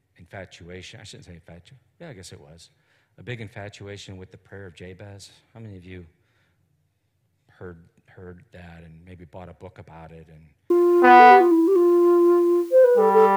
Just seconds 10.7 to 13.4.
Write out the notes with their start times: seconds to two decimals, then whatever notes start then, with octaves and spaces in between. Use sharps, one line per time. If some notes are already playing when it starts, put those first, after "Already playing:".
Already playing: F4
11.03 B3
11.20 A4
11.30 G4
11.40 F4
11.51 E4
11.67 G4
11.76 F4
12.71 C5
12.84 B4
12.98 G3 A4
13.14 A4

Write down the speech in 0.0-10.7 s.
infatuation. I shouldn't say infatuation. Yeah, I guess it was. A big infatuation with the prayer of Jabez. How many of you heard, heard that and maybe bought a book about it and